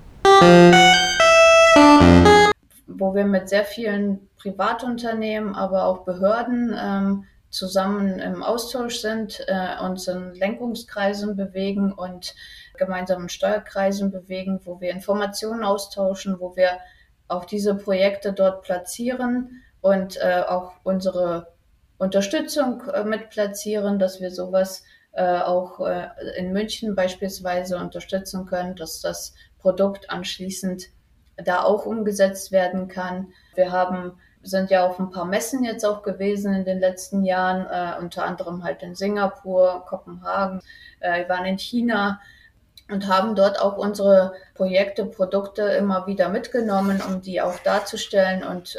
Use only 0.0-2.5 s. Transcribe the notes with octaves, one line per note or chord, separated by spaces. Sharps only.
G4
F3
F#5
G6
E5
D4
F2
G#4